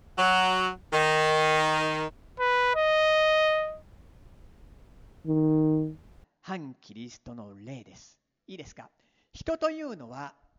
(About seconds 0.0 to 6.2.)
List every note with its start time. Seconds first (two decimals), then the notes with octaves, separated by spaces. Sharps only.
0.18 F#3
0.93 D#3
2.40 B4
2.76 D#5
5.27 D#3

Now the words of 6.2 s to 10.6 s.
反キリストの霊です。いいですか？人というのは